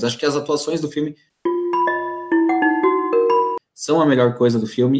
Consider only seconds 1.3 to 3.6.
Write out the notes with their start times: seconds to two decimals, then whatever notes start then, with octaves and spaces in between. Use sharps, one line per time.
1.45 F4
1.73 B5
1.87 D#5
2.32 E4
2.49 F#5
2.62 D#4
2.83 F#4
3.13 A#4
3.30 B5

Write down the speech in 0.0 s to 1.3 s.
Acho que as atuações do filme